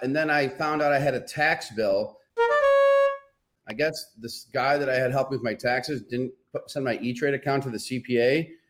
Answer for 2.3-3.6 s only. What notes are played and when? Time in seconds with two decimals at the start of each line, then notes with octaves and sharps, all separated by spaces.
2.38 A#4
2.50 D5
2.62 C#5